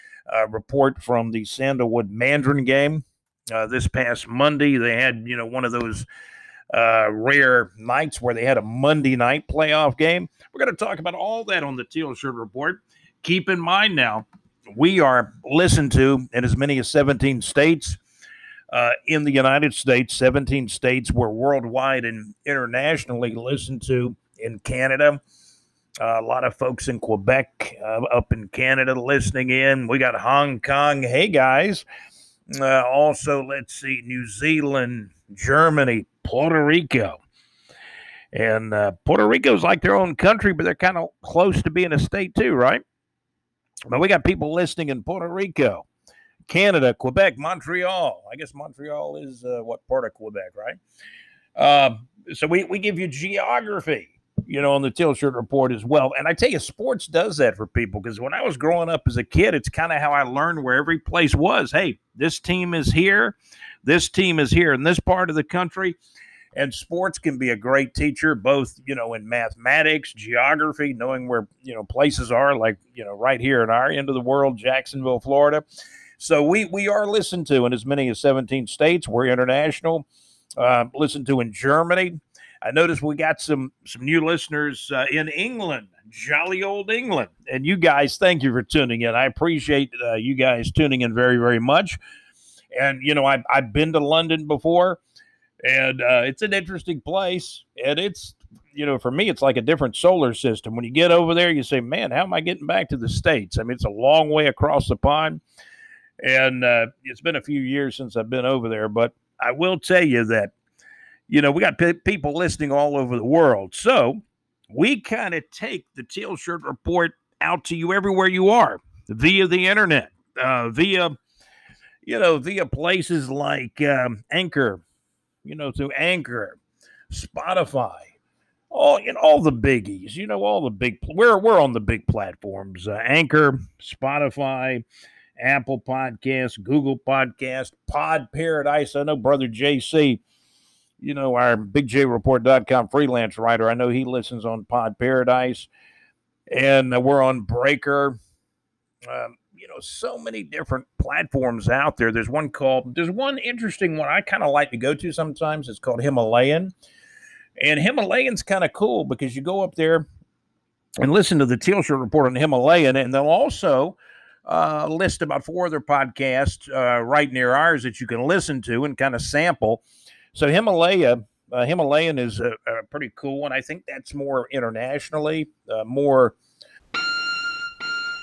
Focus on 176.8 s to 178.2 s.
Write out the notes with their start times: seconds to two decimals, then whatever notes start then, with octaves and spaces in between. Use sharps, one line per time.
176.95 F6
177.81 F6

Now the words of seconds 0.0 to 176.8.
a report from the Sandalwood Mandarin game uh, this past Monday. They had, you know, one of those uh, rare nights where they had a Monday night playoff game. We're going to talk about all that on the Teal Shirt Report. Keep in mind now, we are listened to in as many as 17 states uh, in the United States, 17 states were worldwide and internationally listened to in Canada. Uh, a lot of folks in Quebec, uh, up in Canada, listening in. We got Hong Kong. Hey, guys. Uh, also, let's see, New Zealand, Germany, Puerto Rico. And uh, Puerto Rico's like their own country, but they're kind of close to being a state too, right? But we got people listening in Puerto Rico, Canada, Quebec, Montreal. I guess Montreal is uh, what part of Quebec, right? Uh, so we, we give you geography, you know, on the Teal Shirt Report as well. And I tell you, sports does that for people because when I was growing up as a kid, it's kind of how I learned where every place was. Hey, this team is here, this team is here in this part of the country and sports can be a great teacher both you know in mathematics geography knowing where you know places are like you know right here in our end of the world jacksonville florida. So we we are listened to in as many as 17 states. We're international. Uh, listened to in germany. I noticed we got some some new listeners uh, in england jolly old england. And you guys thank you for tuning in. I appreciate uh, you guys tuning in very very much. And you know I've, I've been to london before and uh, it's an interesting place. And it's you know, for me, it's like a different solar system. When you get over there, you say, "Man, how am I getting back to the states?" I mean, it's a long way across the pond, and uh, it's been a few years since I've been over there. But I will tell you that you know we got p- people listening all over the world, so we kind of take the Teal Shirt Report out to you everywhere you are via the internet, uh, via you know, via places like um, Anchor you know, through Anchor, Spotify, all you know, all the biggies, you know, all the big. We're we're on the big platforms: uh, Anchor, Spotify, Apple Podcast, Google Podcast, Pod Paradise. I know brother JC, you know, our BigJReport.com freelance writer. I know he listens on Pod Paradise, and we're on Breaker. Um, so many different platforms out there. There's one called, there's one interesting one I kind of like to go to sometimes. It's called Himalayan. And Himalayan's kind of cool because you go up there and listen to the Teal Shirt Report on Himalayan, and they'll also uh, list about four other podcasts uh, right near ours that you can listen to and kind of sample. So Himalaya, uh, Himalayan is a, a, pretty cool one. I think that's more internationally, uh, more,